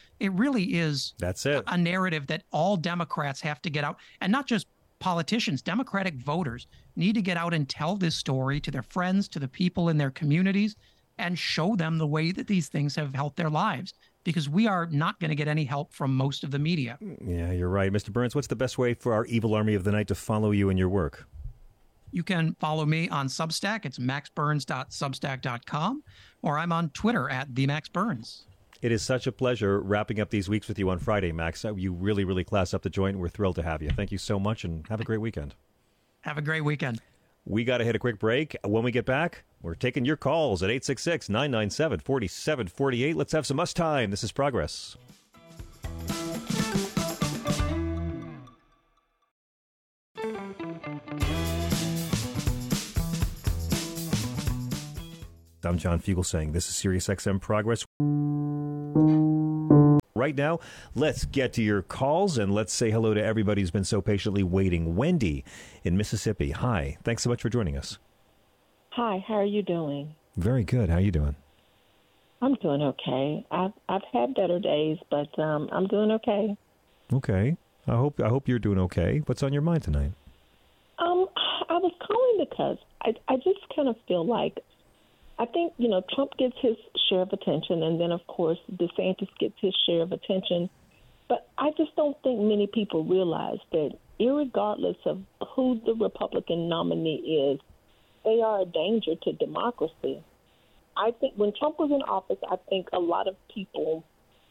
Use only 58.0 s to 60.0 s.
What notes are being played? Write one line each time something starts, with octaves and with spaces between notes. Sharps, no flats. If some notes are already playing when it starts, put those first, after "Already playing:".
Already playing: D3
D#3
D3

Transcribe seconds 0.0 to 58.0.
It really is that's it. a narrative that all Democrats have to get out, and not just politicians, Democratic voters need to get out and tell this story to their friends, to the people in their communities, and show them the way that these things have helped their lives because we are not going to get any help from most of the media. Yeah, you're right. Mr. Burns, what's the best way for our evil army of the night to follow you and your work? You can follow me on Substack. It's maxburns.substack.com, or I'm on Twitter at the Max Burns. It is such a pleasure wrapping up these weeks with you on Friday, Max. Uh, you really, really class up the joint. We're thrilled to have you. Thank you so much, and have a great weekend. Have a great weekend. We got to hit a quick break. When we get back, we're taking your calls at 866 997 4748. Let's have some us time. This is Progress. I'm John Fugelsang this is SiriusXM Progress.